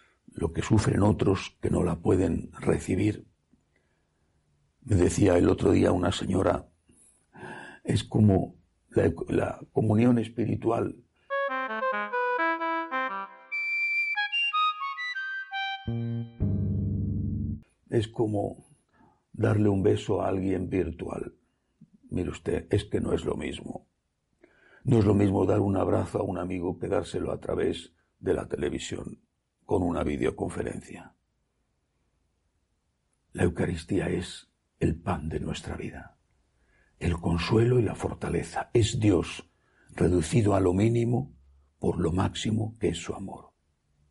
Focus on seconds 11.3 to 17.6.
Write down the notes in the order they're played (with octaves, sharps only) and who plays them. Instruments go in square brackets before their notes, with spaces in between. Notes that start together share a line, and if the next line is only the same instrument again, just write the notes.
[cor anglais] C#5
C4
A3
C5
G#3
B4
E4
E4
C4
G3
[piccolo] D7
G#5
F7
D#6
C#6
B6
G6
G5
[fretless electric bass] A#2
A1 D2 G2 G#3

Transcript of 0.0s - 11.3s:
lo que sufren otros que no la pueden recibir. Me decía el otro día una señora, es como la, la comunión espiritual,